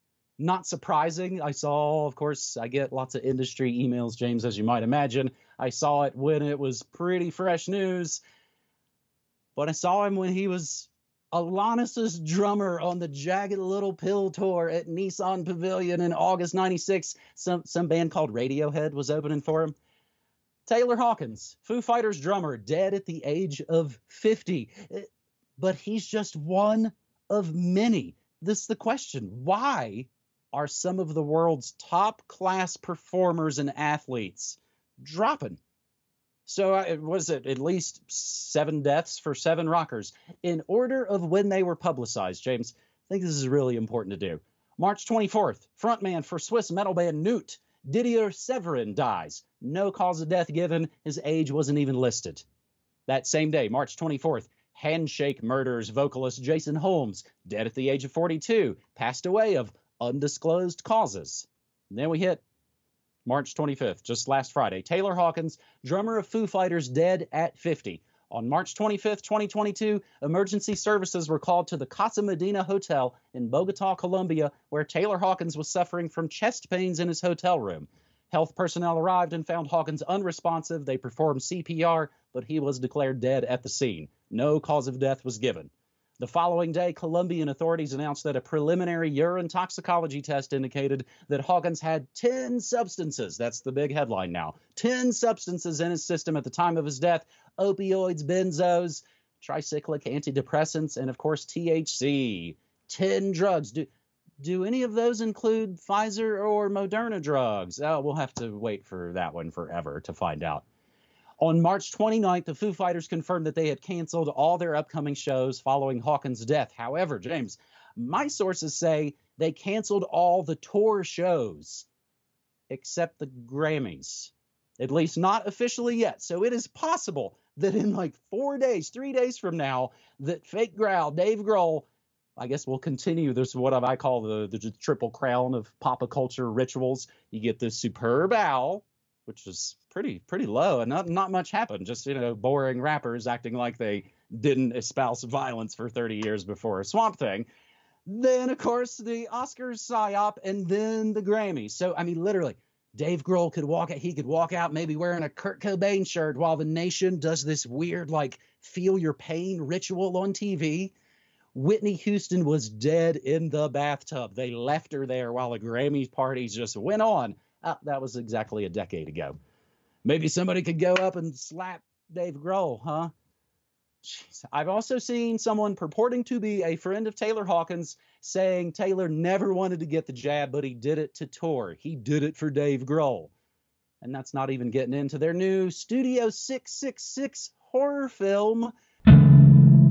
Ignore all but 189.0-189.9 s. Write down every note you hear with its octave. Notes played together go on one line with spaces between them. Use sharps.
C#3 E3 G#3 A3